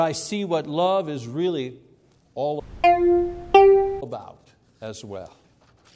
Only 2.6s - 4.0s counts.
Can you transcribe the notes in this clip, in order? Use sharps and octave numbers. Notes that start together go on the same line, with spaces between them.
F4
G4